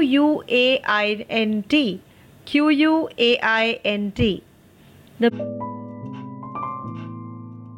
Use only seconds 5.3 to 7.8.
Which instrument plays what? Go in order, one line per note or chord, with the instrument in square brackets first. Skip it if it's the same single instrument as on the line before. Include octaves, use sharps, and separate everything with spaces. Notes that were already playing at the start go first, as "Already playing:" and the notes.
Already playing: [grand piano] A2 G#3 B3
D5
B5
C3 G#3 C4
C6
D6
C6
A2 E3 B3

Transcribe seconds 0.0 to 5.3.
U A I N T. Q U A I N T. The